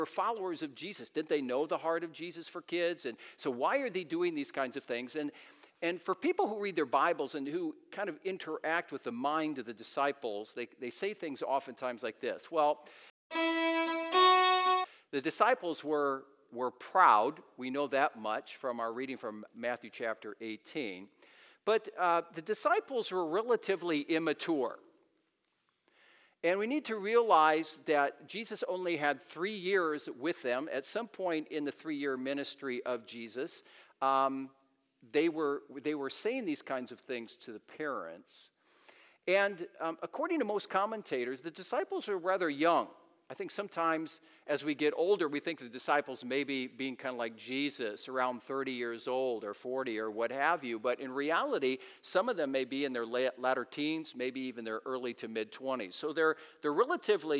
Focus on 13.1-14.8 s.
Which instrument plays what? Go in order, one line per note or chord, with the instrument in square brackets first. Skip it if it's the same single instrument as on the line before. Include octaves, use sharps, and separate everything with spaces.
[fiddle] E4
F#4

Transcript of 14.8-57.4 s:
the disciples were, were proud. We know that much from our reading from Matthew chapter 18. But uh, the disciples were relatively immature. And we need to realize that Jesus only had three years with them. At some point in the three year ministry of Jesus, um, they, were, they were saying these kinds of things to the parents. And um, according to most commentators, the disciples are rather young. I think sometimes as we get older, we think the disciples may be being kind of like Jesus, around 30 years old or 40 or what have you. But in reality, some of them may be in their latter teens, maybe even their early to mid 20s. So they're, they're relatively